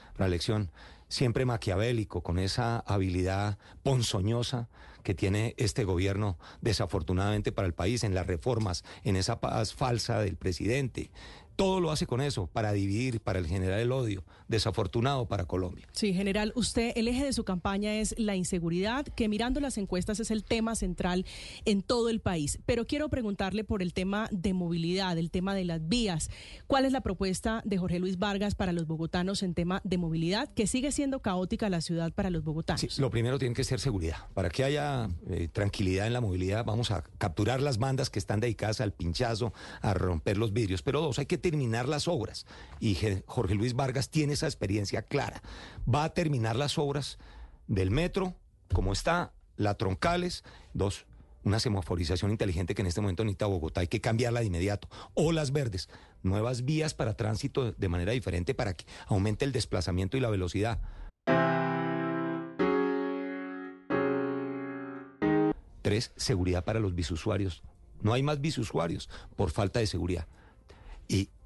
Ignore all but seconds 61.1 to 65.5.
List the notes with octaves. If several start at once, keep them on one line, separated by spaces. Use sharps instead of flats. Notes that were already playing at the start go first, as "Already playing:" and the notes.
C3 E3 C4 E4
F#3 C#4 G#4
C3 F#3 C#4 G#4
D#3 G#3 D#4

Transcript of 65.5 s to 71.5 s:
Tres, seguridad para los bisusuarios. No hay más bisusuarios por falta de seguridad. Y